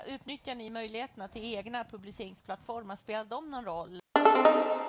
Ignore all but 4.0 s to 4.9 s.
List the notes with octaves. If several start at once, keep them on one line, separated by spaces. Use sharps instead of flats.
D4
A4
C4
D#4